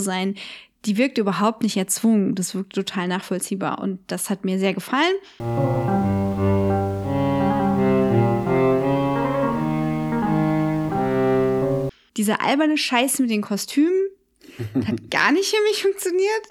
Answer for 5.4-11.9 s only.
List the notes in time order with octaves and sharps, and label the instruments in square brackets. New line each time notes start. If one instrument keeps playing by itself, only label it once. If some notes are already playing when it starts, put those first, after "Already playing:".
Already playing: [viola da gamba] A#2
[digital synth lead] C#3
C3
C3
G3
[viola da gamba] G2
G2
[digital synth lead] G3
[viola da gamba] C#3
[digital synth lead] G3
G#3
G3
[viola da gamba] C3
A#2
[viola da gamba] C3 [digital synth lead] F3
[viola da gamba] C#3
[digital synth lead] A#3
C4
C#4
A#3
[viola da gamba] D#3
[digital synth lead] A#3
[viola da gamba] D#3 [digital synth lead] G#3
[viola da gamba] C3 [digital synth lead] G3
[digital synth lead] C#3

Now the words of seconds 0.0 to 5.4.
sein, die wirkt überhaupt nicht erzwungen. Das wirkt total nachvollziehbar und das hat mir sehr gefallen.